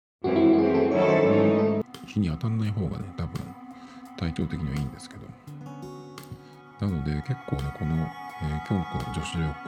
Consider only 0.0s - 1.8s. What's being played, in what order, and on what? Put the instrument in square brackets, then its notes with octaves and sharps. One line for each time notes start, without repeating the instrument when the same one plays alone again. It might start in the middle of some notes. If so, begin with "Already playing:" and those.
[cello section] F#2 E3 G#3 C4 [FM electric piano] F#4
[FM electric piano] E4
F#4
[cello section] E3 A3 C4 [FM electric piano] G#4
[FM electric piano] A4
[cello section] D#3 F#3 C#4 E4 A4 [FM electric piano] C#5
[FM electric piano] C5
[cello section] G#2 E3 A3 D#4
[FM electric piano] A4